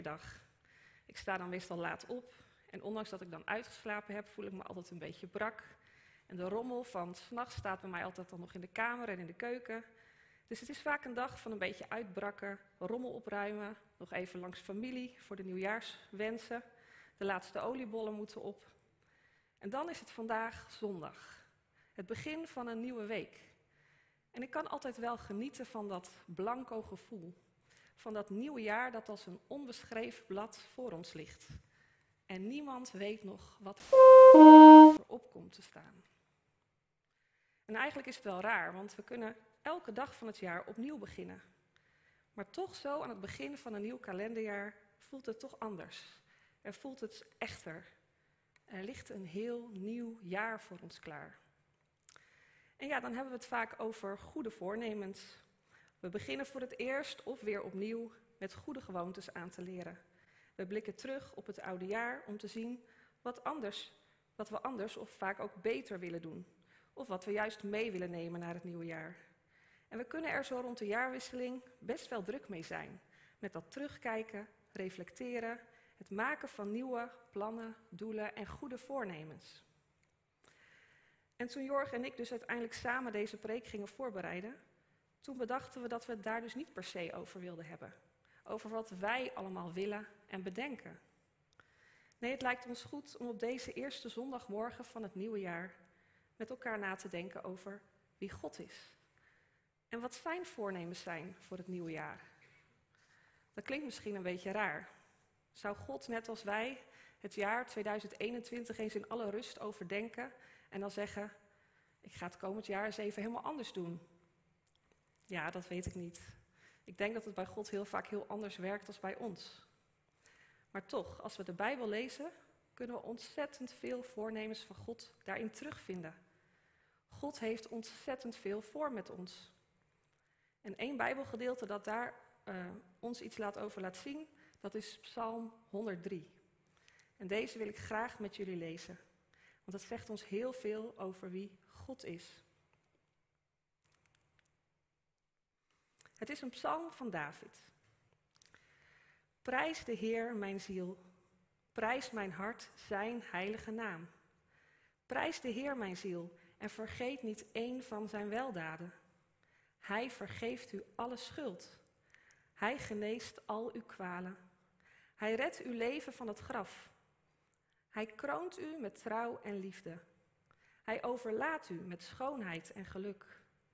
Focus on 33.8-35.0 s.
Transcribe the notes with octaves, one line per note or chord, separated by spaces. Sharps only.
C5
D#4